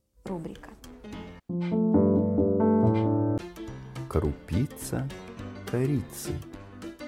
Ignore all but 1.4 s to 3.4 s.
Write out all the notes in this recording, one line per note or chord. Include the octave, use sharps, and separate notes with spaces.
F3
A3
G2
G2
G2
A3
A2
D4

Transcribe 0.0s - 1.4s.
рубрика.